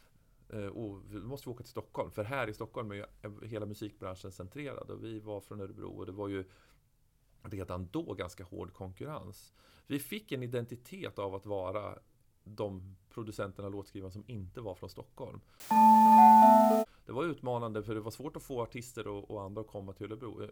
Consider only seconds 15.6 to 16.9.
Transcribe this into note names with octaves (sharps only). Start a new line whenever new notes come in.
A3 A5
A5
A3
A5
F#5
B3 E5
A4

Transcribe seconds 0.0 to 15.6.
Eh, och då måste vi åka till Stockholm, för här i Stockholm är ju hela musikbranschen centrerad och vi var från Örebro och det var ju redan då ganska hård konkurrens. Vi fick en identitet av att vara de producenterna, låtskrivarna som inte var från Stockholm.